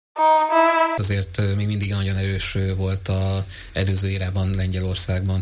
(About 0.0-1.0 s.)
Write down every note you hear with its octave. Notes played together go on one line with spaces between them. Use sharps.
D#4
E4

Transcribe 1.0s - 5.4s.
azért még mindig nagyon erős volt a előző érában Lengyelországban.